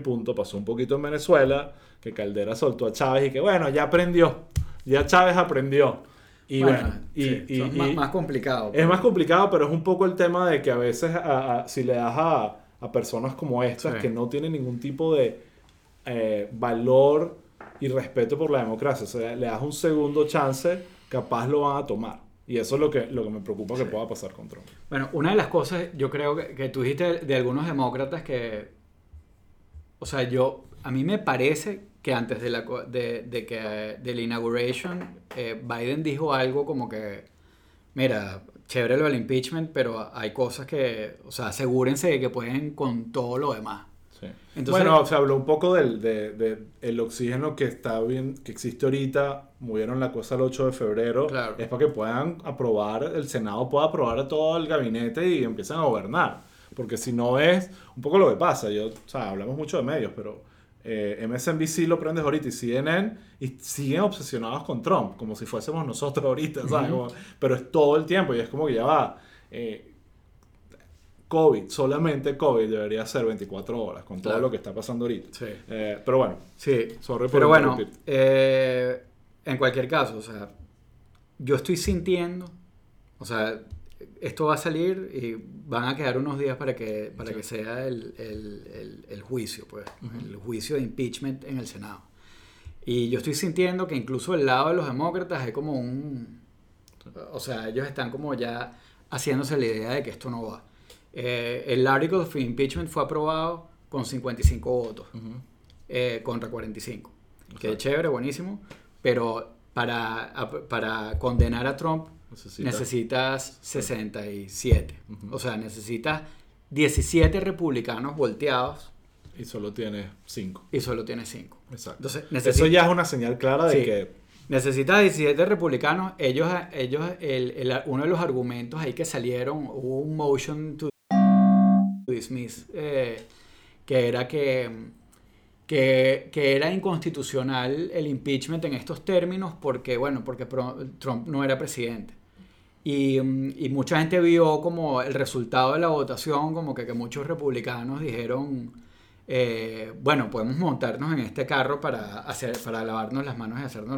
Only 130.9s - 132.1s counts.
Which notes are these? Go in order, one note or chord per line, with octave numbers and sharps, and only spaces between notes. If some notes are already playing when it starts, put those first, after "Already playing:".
G3 C4 F5